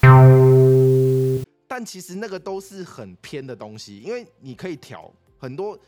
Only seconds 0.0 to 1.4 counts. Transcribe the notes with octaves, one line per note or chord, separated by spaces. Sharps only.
C3